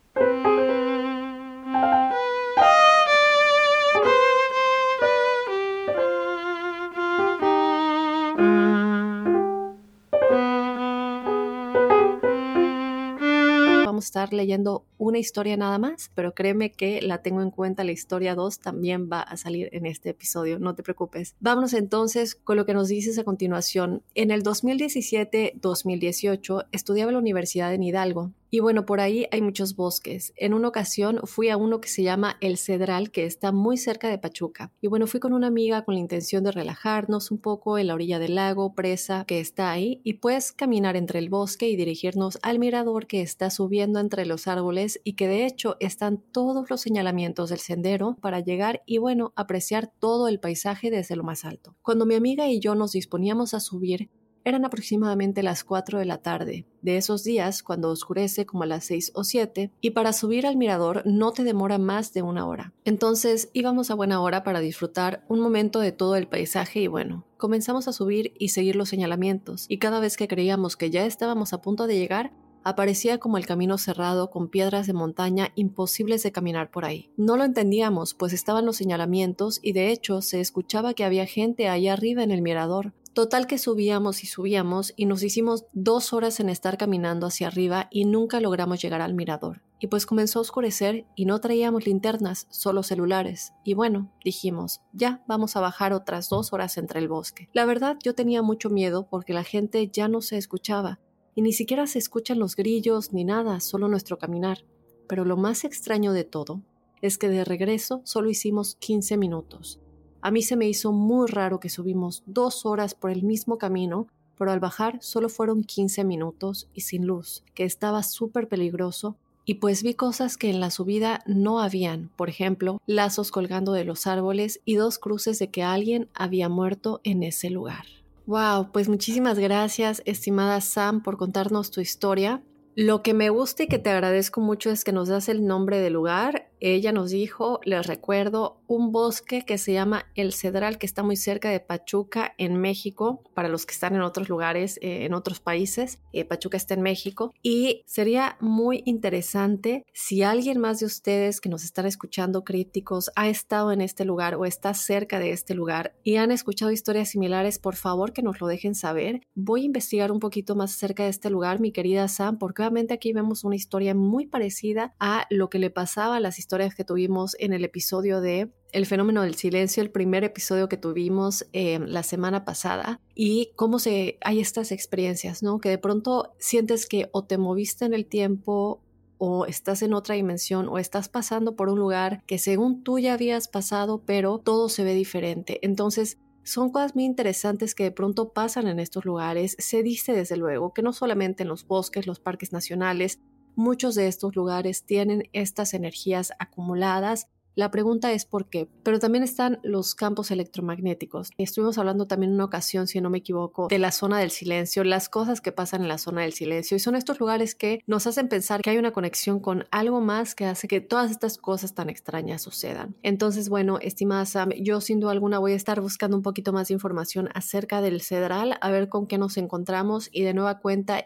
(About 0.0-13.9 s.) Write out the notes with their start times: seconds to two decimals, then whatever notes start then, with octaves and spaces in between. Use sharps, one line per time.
0.16 C5
0.21 C4 B4
0.45 G#4
0.57 C5
0.69 B4
1.65 C4
1.74 G5
1.83 F5
1.92 G5
2.13 B4
2.57 G5
2.61 D#5 F5
3.09 D5
3.95 G#4
4.05 B4 C5
4.53 C5
5.01 B4 D5
5.49 G4
5.88 D5
5.97 F4 C5
6.94 F4
7.18 G4
7.42 D#4 G4
8.38 G#3 F4
9.25 F4
9.34 G4
10.13 D5
10.22 C5
10.30 B3 B4
10.78 B3
11.26 B3 G#4
11.75 B4
11.90 G#4
11.98 G4
12.23 C4 B4
12.55 F4
13.19 D4
13.67 F4